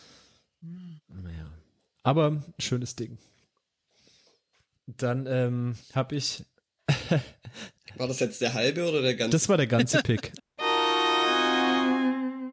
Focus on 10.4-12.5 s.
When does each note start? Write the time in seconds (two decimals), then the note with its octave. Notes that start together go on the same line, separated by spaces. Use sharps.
10.61 D#4 F4 F#4 A#4 D#5 A5
11.27 C4 G#5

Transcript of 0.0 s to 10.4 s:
Naja. Aber schönes Ding. Dann ähm, habe ich War das jetzt der halbe oder der ganze? Das war der ganze Pick.